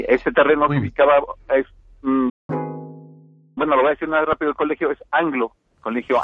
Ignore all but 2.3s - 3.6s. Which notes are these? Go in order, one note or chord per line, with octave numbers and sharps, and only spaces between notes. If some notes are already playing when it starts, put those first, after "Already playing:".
D#3 B3 C4 F#4 G#4 B4